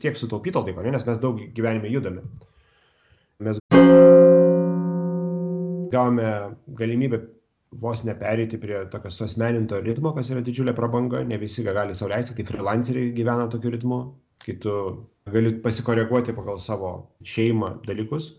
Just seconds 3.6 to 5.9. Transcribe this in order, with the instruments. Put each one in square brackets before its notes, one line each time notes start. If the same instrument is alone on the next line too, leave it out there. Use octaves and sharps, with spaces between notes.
[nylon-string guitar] F3 F#3 C#4 F#4 C5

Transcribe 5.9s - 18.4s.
gavome galimybę vos nepereiti prie tokio suasmeninto ritmo, kas yra didžiulė prabanga, ne visi gali sauliaisti, kai freelanceriai gyvena tokiu ritmu, kai tu gali pasikoreguoti pagal savo šeimą dalykus.